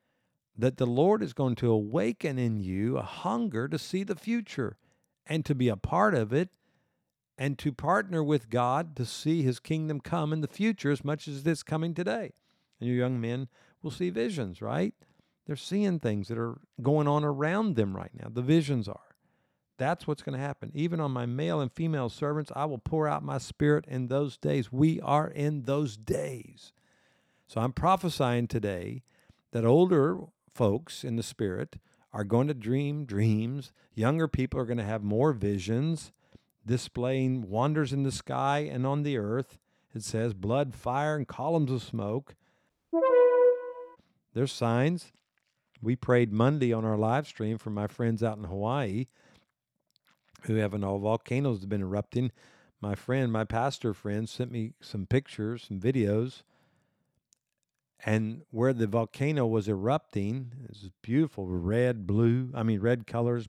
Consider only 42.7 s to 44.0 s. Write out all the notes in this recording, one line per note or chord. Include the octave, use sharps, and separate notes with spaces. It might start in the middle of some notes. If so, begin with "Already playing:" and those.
E4
C5
B4